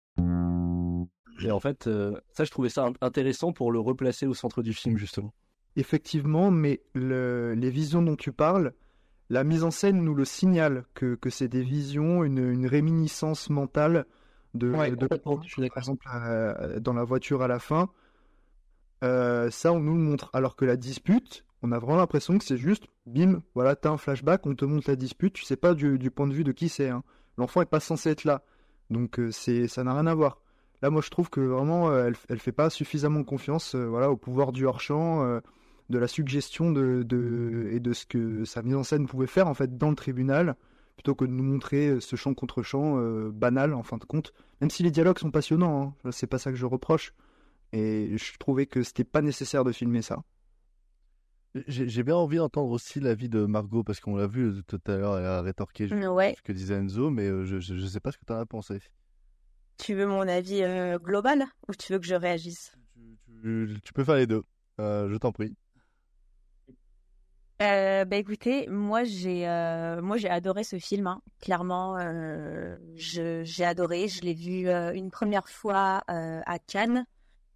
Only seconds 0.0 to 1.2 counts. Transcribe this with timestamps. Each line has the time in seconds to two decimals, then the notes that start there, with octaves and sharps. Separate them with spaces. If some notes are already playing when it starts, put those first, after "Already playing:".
0.18 F2